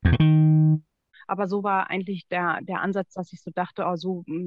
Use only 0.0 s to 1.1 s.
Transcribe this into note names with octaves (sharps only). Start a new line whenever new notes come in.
E2
A2
D#3